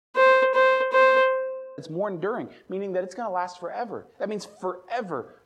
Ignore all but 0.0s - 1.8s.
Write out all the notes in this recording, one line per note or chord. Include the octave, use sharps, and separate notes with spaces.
C5
C5
C5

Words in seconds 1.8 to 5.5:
it's more enduring, meaning that it's going to last forever. That means forever.